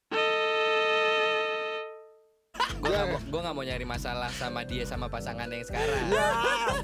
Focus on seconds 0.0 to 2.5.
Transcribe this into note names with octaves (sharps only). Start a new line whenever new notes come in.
A4 D#5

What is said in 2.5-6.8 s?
gue gak, gua nggak mau nyari masalah sama dia sama pasangan yang sekarang Ya.